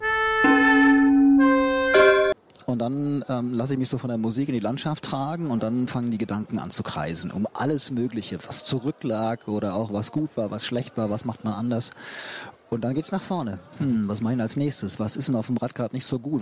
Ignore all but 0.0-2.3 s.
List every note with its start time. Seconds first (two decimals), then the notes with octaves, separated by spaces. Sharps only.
0.03 A4
0.44 C#4
1.40 C5
1.94 G4 D#5 F6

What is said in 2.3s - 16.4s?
Und dann ähm, lasse ich mich so von der Musik in die Landschaft tragen und dann fangen die Gedanken an zu kreisen um alles Mögliche, was zurücklag oder auch was gut war, was schlecht war, was macht man anders. Und dann geht's nach vorne. Hm, was mache ich als nächstes? Was ist denn auf dem Rad gerade nicht so gut?